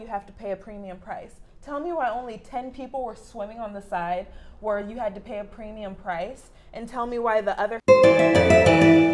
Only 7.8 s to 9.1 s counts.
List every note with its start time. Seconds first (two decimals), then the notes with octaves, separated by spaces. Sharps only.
7.88 C5
8.03 E3 D5
8.19 E5
8.35 F2 D5
8.50 E5
8.66 E3 D5
8.81 D5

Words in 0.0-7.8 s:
you have to pay a premium price. Tell me why only 10 people were swimming on the side where you had to pay a premium price, and tell me why the other